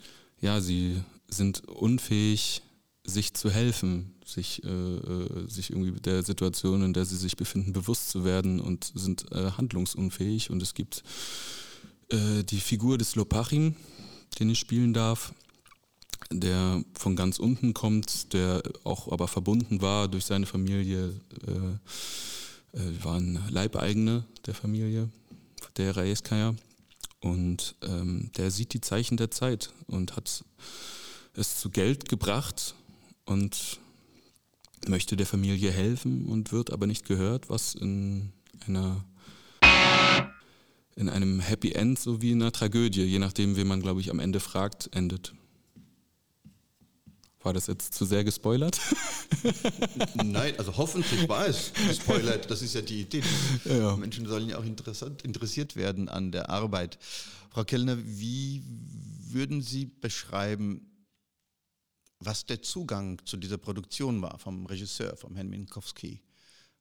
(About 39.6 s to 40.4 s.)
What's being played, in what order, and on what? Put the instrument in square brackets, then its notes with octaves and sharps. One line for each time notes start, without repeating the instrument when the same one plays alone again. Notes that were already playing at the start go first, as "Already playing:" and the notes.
[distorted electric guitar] C2 F#3 [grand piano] D#7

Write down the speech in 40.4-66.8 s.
in einem Happy End sowie in einer Tragödie, je nachdem, wen man, glaube ich, am Ende fragt, endet. War das jetzt zu sehr gespoilert? Nein, also hoffentlich war es gespoilert. Das ist ja die Idee. Ja. Menschen sollen ja auch interessant, interessiert werden an der Arbeit. Frau Kellner, wie würden Sie beschreiben, was der Zugang zu dieser Produktion war vom Regisseur, vom Herrn Minkowski?